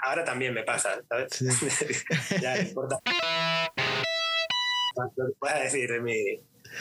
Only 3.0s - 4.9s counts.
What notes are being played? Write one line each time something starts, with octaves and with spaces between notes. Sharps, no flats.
B3 F4
B4 E5
C3 G#3
E5
B5